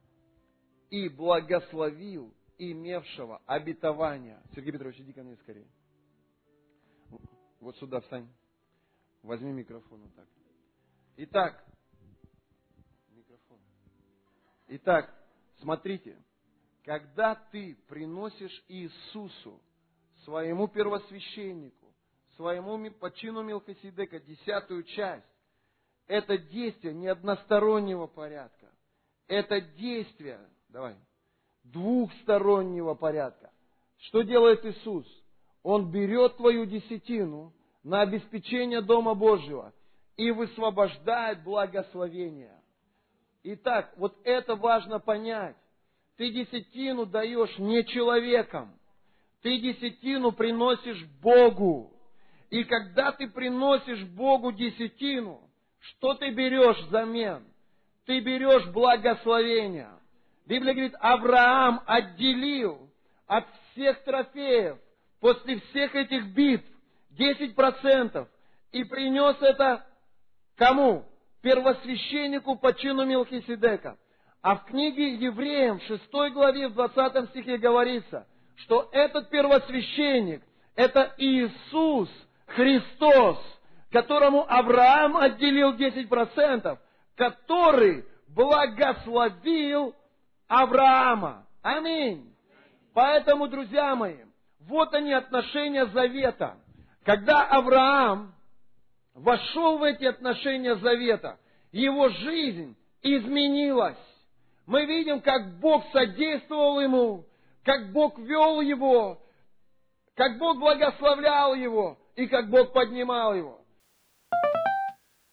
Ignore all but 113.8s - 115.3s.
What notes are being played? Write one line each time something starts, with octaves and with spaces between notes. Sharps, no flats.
F5
D5
E5
G5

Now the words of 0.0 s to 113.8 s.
И благословил имевшего обетование. Сергей Петрович, иди ко мне скорее. Вот сюда встань. Возьми микрофон вот так. Итак, микрофон. Итак, смотрите, когда ты приносишь Иисусу, своему первосвященнику, своему почину Милхасидека десятую часть, это действие не одностороннего порядка. Это действие, давай, двухстороннего порядка. Что делает Иисус? Он берет твою десятину на обеспечение Дома Божьего– и высвобождает благословение. Итак, вот это важно понять. Ты десятину даешь не человекам. Ты десятину приносишь Богу. И когда ты приносишь Богу десятину, что ты берешь взамен? Ты берешь благословение. Библия говорит, Авраам отделил от всех трофеев после всех этих битв 10% и принес это Кому? Первосвященнику по чину Милхиседека. А в книге Евреям, в 6 главе, в 20 стихе говорится, что этот первосвященник, это Иисус Христос, которому Авраам отделил 10%, который благословил Авраама. Аминь. Поэтому, друзья мои, вот они отношения завета. Когда Авраам вошел в эти отношения завета, его жизнь изменилась. Мы видим, как Бог содействовал ему, как Бог вел его, как Бог благословлял его и как Бог поднимал его.